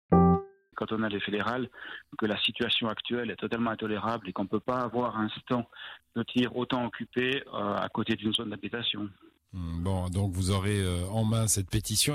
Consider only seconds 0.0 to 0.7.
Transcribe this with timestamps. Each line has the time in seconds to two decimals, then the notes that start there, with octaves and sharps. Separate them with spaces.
0.12 F2 G4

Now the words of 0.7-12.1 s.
cantonales et fédérales que la situation actuelle est totalement intolérable et qu'on ne peut pas avoir un stand de tir autant occupé à côté d'une zone d'habitation. Hmm, bon, donc vous aurez euh, en main cette pétition.